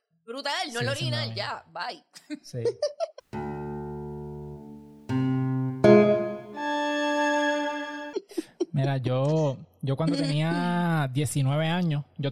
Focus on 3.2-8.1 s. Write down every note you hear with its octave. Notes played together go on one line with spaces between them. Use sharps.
D2
C3
G#3 F4
D4 A5 G#6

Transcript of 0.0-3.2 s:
Brutal, no Sí, el sí, original, ya, bye. Sí.